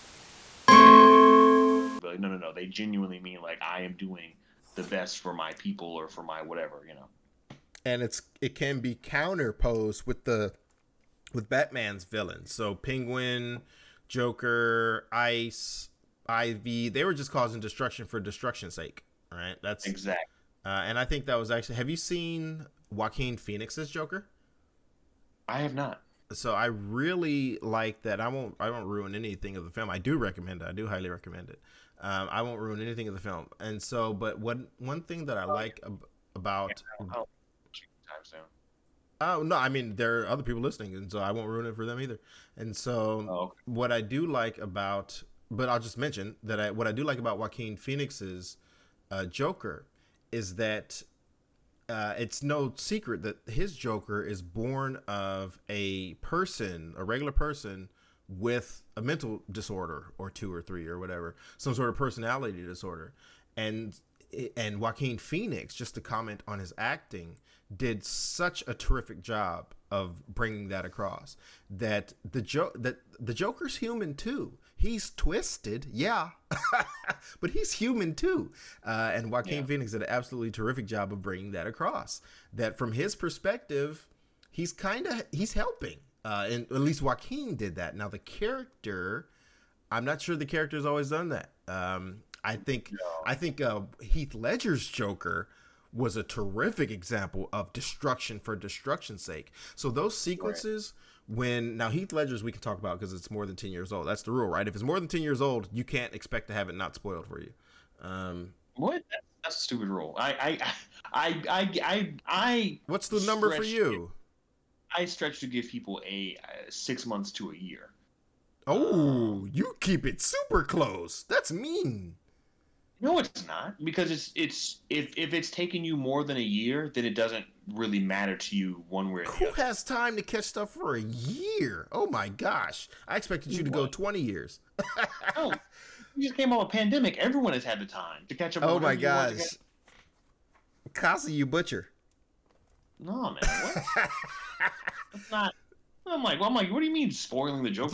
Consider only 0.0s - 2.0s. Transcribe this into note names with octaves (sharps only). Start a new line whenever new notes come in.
A3 C4 C6 C#6 G#6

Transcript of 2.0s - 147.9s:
people. Like, no, no, no. They genuinely mean like I am doing the best for my people or for my whatever. You know. and it's it can be counterposed with the with Batman's villains. So Penguin, Joker, Ice, Ivy, they were just causing destruction for destruction's sake, right? That's Exactly. uh, and I think that was actually. Have you seen Joaquin Phoenix's Joker? I have not. So I really like that. I won't. I won't ruin anything of the film. I do recommend it. I do highly recommend it. Um, I won't ruin anything of the film. And so, but one one thing that I like ab- about Oh, time soon. Oh no, I mean there are other people listening, and so I won't ruin it for them either. And so, Oh, okay. what I do like about, but I'll just mention that I what I do like about Joaquin Phoenix's uh, Joker is that uh, it's no secret that his Joker is born of a person, a regular person with a mental disorder or two or three or whatever, some sort of personality disorder, and and Joaquin Phoenix, just to comment on his acting, did such a terrific job of bringing that across. That the jo- that the Joker's human too. He's twisted, yeah, but he's human too. Uh, and Joaquin Yeah. Phoenix did an absolutely terrific job of bringing that across. That from his perspective, he's kind of he's helping. Uh, and at least Joaquin did that. Now the character, I'm not sure the character's always done that. Um, I think I think uh, Heath Ledger's Joker was a terrific example of destruction for destruction's sake. So those sequences when now Heath Ledger's we can talk about because it's more than 10 years old. That's the rule, right? If it's more than 10 years old, you can't expect to have it not spoiled for you. Um, What? That's, that's a stupid rule. I I I I I, I what's the number for you? I stretch to give people a uh, six months to a year. Oh, you keep it super close. That's mean. No, it's not because it's it's if if it's taken you more than a year, then it doesn't really matter to you one way or the Who other. has time to catch stuff for a year? Oh my gosh. I expected you to go 20 years. No, you just came out of a pandemic. Everyone has had the time to catch up. on Oh my whatever you want to gosh. catch- Kasi, you butcher. No, man. What? That's not. I'm like, well, I'm like, what do you mean spoiling the joke?